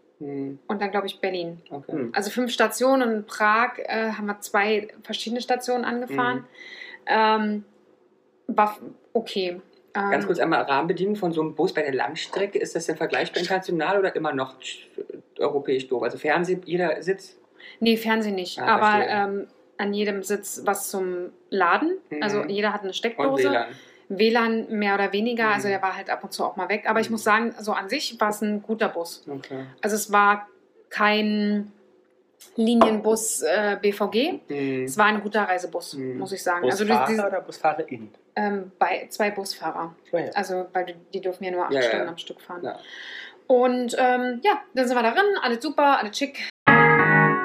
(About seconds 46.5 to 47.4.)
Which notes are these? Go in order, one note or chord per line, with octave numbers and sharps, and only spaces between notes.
D#3 A#3 C#4 G#4
G#4
G#4
D#3 G#3 C#4 F#4